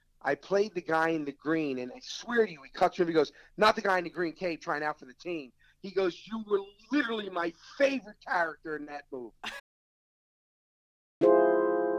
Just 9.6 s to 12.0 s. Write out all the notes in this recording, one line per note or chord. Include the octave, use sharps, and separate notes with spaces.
E4 F4 G#4 C5